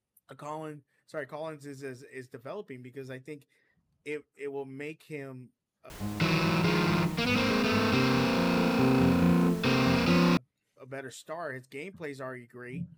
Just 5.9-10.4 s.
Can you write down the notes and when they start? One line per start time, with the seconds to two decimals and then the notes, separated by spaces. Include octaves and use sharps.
6.00 G#2
6.21 D#3 E3 F#3
6.43 G#2
6.64 D#3 F3 G#3
6.86 G#2
7.07 D#3
7.18 A#3
7.26 G#2 B3
7.36 A#3 C4
7.50 G#3
7.64 A3 B3
7.71 G#2
7.93 C3 A#3 C4
8.15 F2
8.36 F3
8.57 A3
8.79 C3
9.00 F2
9.22 F3
9.43 A3
9.64 C3 A#3 C4
9.86 F2
10.07 F3 B3 C#4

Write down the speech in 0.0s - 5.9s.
uh, Colin, sorry, Collins is, is is developing because I think it it will make him